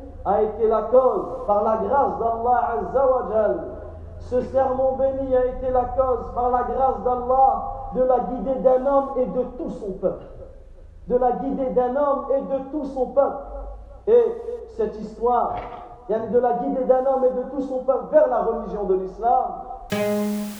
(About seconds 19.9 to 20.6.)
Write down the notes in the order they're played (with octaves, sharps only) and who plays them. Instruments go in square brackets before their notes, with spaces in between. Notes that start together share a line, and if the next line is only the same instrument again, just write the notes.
[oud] G#3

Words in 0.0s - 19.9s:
a été la cause, par la grâce d'Allah Azza ce sermon béni a été la cause, par la grâce d'Allah, de la guider d'un homme et de tout son peuple. De la guider d'un homme et de tout son peuple. Et cette histoire de la guidée d'un homme et de tout son peuple vers la religion de l'islam,